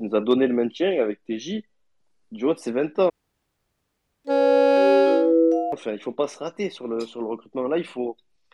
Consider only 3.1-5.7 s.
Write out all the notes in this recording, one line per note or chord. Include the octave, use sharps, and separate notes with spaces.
C#4 B4
G4
E4 B4
F5